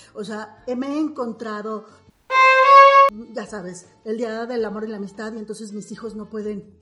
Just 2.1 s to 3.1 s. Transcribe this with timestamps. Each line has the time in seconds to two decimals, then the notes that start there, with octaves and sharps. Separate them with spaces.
2.32 C5
2.66 C#5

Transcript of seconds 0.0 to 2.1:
o sea, eh, me he encontrado,